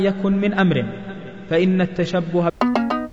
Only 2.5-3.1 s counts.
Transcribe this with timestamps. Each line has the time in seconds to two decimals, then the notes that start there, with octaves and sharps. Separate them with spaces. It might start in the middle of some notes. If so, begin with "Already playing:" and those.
2.61 B3
2.75 A#3 C#4
2.90 B3 D#4